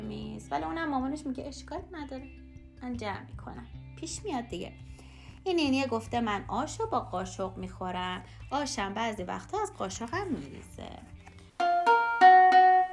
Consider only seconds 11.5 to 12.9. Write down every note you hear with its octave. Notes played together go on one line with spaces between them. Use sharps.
F4
A#4
F#4
F#4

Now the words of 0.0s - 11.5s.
میز. ولی اونم مامانش میگه اشکال نداره. من جمع می‌کنم. پیش میاد دیگه. این نینیه گفته من آشو با قاشق می‌خورم آشم بعضی وقتا از قاشقم میریزه